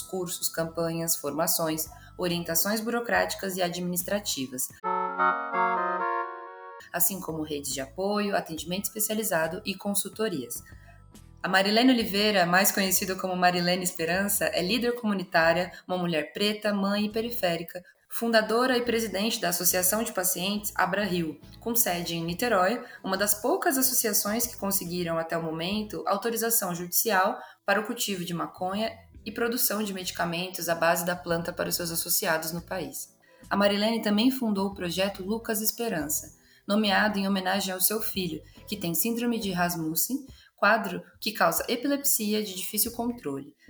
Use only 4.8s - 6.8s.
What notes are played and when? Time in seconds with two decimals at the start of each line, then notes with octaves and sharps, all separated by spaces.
4.84 F#3 A4
5.08 C#4
5.19 D#5 F#5
5.31 A#3
5.53 F#3 C#5 F5
5.76 F4 C5 D#5
5.99 F4 A#4 C#5
6.23 F#4
6.45 F#4